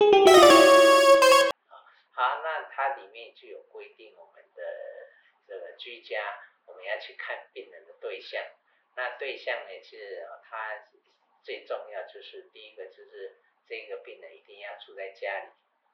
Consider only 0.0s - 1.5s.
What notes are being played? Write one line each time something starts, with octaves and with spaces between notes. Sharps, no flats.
G#4
G4
F#4 E5
D#5
F4
D5
E4 C#5
C5
C#5